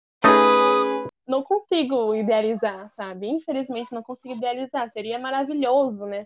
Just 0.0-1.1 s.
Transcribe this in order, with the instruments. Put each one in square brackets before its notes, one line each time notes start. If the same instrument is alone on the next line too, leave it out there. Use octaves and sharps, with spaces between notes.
[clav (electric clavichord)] A3 D#4 D#5 [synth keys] C#4 G#4 [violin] B4 [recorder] D#6